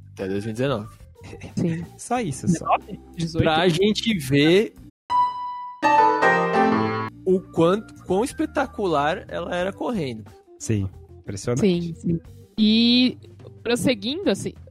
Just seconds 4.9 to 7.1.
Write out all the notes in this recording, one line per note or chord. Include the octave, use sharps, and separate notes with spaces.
B5
D#4 D5 A5
A4 B4
F3 G4 A#4 C5 D#5
A3 C4 G4
A2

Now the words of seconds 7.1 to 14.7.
o quanto, quão espetacular ela era correndo. Sim, impressionante. Sim, sim. E prosseguindo, assim,